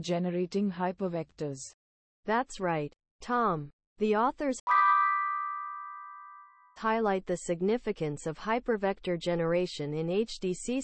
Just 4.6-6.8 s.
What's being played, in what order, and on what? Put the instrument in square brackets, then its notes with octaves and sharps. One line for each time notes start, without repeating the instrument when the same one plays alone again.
[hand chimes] B5 C6 D6 D#6 G6 B6